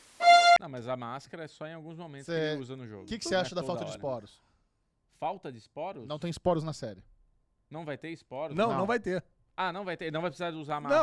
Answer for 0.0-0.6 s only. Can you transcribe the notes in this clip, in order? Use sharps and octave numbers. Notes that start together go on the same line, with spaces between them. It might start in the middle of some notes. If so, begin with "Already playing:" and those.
F5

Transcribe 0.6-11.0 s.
Não, mas a máscara é só em alguns momentos Cê- que ele usa no jogo. O que, que Não você é acha da toda falta de hora. esporos? Falta de esporos? Não tem esporos na série. Não vai ter esporos? Não, não, Não. vai ter. Ah, não vai ter. Não vai precisar de usar máscara.